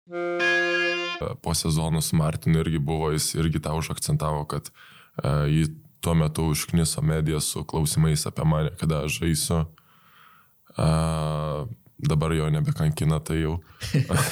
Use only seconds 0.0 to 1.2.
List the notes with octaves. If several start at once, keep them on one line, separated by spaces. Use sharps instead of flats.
F3
F4 G#6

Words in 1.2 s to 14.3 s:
po sezono su Martinu irgi buvo, jis irgi tą užakcentavo, kad e, jį tuo metu užkniso medija su klausimais apie mane, kada aš žaisiu. A, dabar jo nebekankina, tai jau.